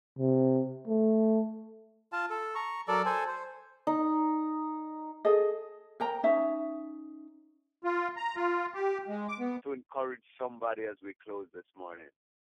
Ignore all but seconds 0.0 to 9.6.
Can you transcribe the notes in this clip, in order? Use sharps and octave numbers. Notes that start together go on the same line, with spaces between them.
C3
A3
F4 F5 A5
A4
A#5 C#6
F#3 A4 A#4 D5
A4 C5 G#5
C5
D#4
G#4 A4 D#5
A#4 G5 A#5
C#4 D#4 E5
F4
A#5
F4
G4
G#3
D6
B3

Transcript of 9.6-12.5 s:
to encourage somebody as we close this morning